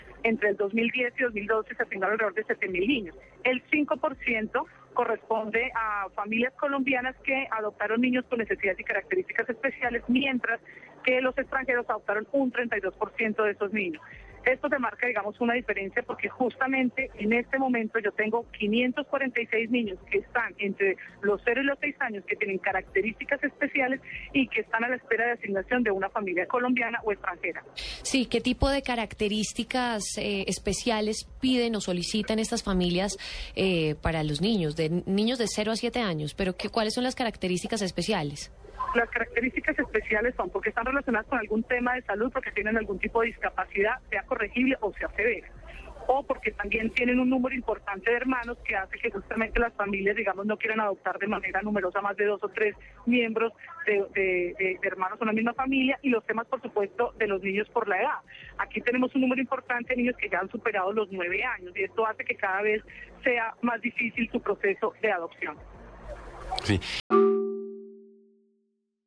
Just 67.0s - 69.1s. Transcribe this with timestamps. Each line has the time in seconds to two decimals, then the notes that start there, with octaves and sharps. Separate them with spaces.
67.10 A3 F4 G4 D6